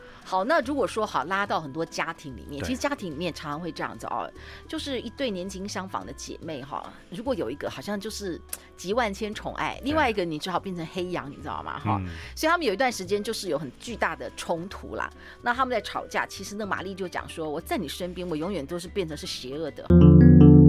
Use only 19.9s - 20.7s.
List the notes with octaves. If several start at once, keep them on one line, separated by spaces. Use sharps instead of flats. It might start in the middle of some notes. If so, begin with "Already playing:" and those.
Already playing: E2 F3
D3
B3
D3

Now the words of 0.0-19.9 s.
好，那如果说好拉到很多家庭里面，其实家庭里面常常会这样子哦，就是一对年轻相仿的姐妹哈，如果有一个好像就是集万千宠爱，另外一个你只好变成黑羊，你知道吗？哈，嗯，所以他们有一段时间就是有很巨大的冲突啦。那他们在吵架，其实那玛丽就讲说，我在你身边，我永远都是变成是邪恶的。